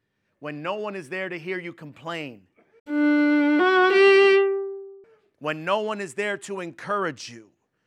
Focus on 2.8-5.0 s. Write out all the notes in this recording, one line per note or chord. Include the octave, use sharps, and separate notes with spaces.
D4
F#4
G4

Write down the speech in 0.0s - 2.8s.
when no one is there to hear you complain,